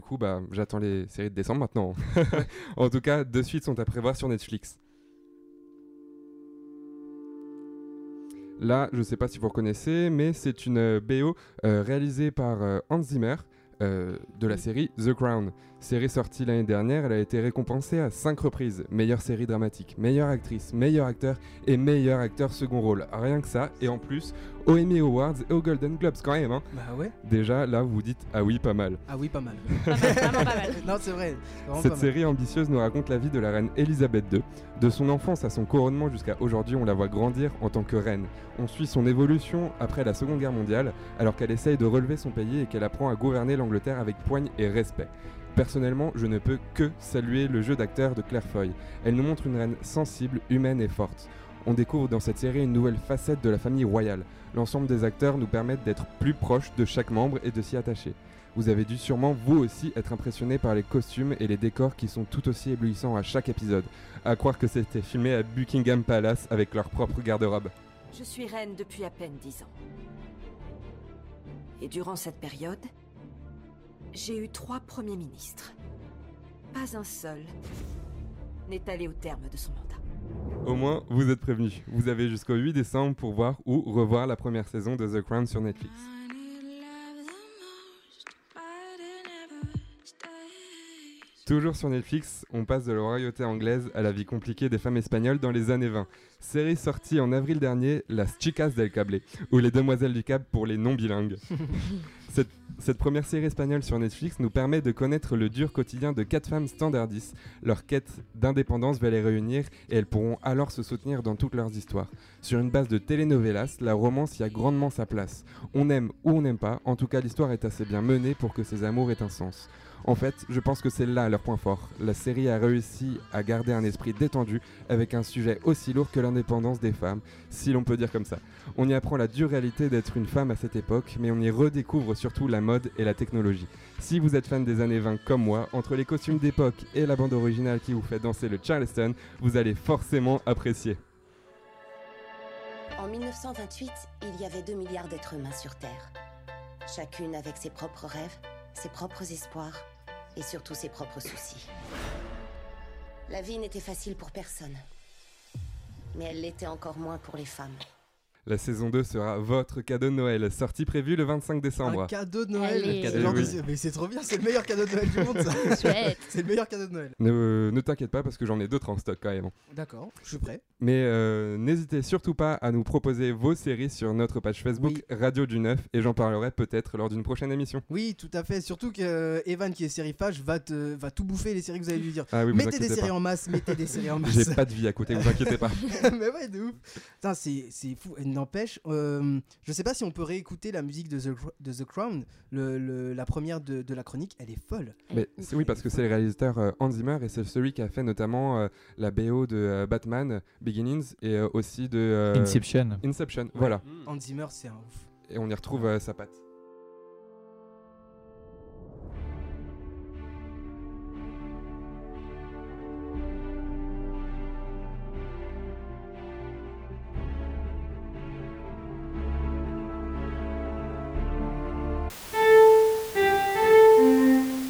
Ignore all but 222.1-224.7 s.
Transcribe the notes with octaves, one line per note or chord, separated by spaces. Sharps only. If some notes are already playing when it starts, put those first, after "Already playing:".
A4
G4
A4
C4